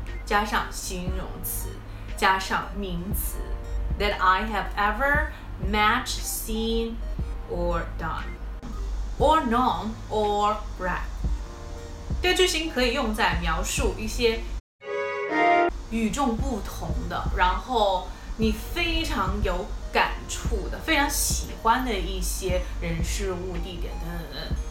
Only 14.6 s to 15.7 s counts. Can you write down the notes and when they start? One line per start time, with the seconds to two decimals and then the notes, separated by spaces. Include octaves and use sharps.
14.84 G#4 B4 C#5
15.30 D#4 F4 G4 A4 A#4 F5